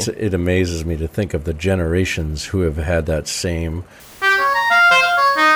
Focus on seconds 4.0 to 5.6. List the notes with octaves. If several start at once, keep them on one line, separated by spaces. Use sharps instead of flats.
G4
C#5
A#5
F5
C5
F5
C#5
D#4